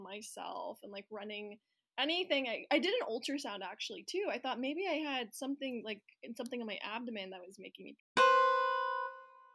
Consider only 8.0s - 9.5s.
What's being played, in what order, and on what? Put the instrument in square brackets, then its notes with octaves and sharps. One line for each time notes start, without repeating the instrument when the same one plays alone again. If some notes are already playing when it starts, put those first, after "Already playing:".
[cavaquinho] B4 C5